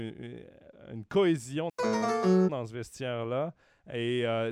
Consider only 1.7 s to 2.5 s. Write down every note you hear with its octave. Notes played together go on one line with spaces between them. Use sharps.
A2 B4
A#4
A#3
A4
F#3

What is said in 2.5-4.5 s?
dans ce vestiaire-là. Et euh,